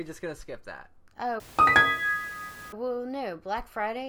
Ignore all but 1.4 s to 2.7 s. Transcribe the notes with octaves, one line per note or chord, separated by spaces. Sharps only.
D#6
B6
G#6